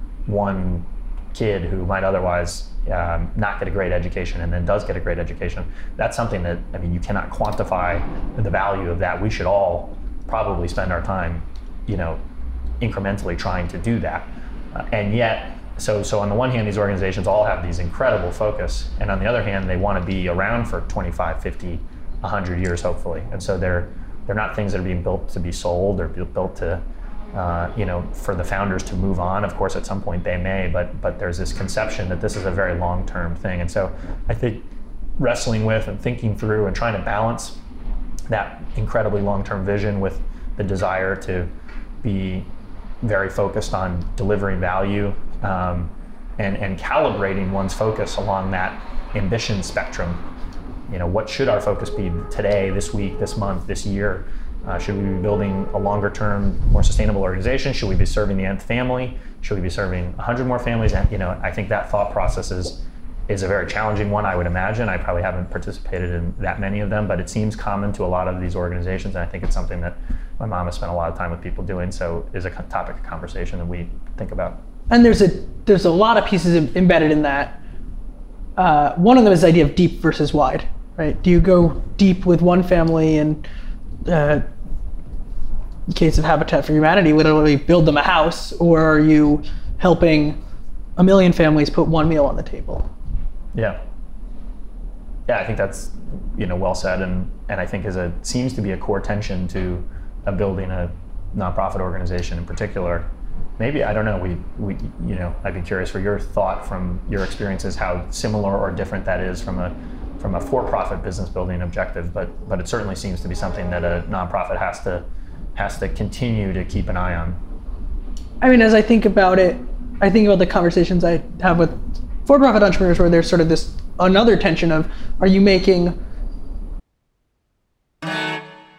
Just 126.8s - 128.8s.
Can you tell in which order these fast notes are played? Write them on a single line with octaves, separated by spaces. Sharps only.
D#3 F#3 A3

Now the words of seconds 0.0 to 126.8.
one kid who might otherwise um, not get a great education and then does get a great education, that's something that, I mean, you cannot quantify the value of that. We should all probably spend our time, you know, incrementally trying to do that. Uh, and yet, so, so on the one hand, these organizations all have these incredible focus, and on the other hand, they want to be around for 25, 50, 100 years, hopefully. And so they're they're not things that are being built to be sold. They're built to uh, you know for the founders to move on. Of course, at some point they may, but but there's this conception that this is a very long term thing. And so I think wrestling with and thinking through and trying to balance that incredibly long term vision with the desire to be very focused on delivering value um, and, and calibrating one's focus along that ambition spectrum you know, what should our focus be today, this week, this month, this year? Uh, should we be building a longer term, more sustainable organization? Should we be serving the nth family? Should we be serving 100 more families? And, you know, I think that thought process is, is a very challenging one, I would imagine. I probably haven't participated in that many of them, but it seems common to a lot of these organizations. And I think it's something that my mom has spent a lot of time with people doing. So is a topic of conversation that we think about. And there's a, there's a lot of pieces embedded in that. Uh, one of them is the idea of deep versus wide right? Do you go deep with one family and, uh, in case of Habitat for Humanity, literally build them a house, or are you helping a million families put one meal on the table? Yeah. Yeah, I think that's you know well said, and and I think is a seems to be a core tension to building a nonprofit organization in particular. Maybe I don't know. We we you know I'd be curious for your thought from your experiences how similar or different that is from a from a for-profit business building objective, but but it certainly seems to be something that a nonprofit has to has to continue to keep an eye on. I mean, as I think about it, I think about the conversations I have with for-profit entrepreneurs where there's sort of this another tension of are you making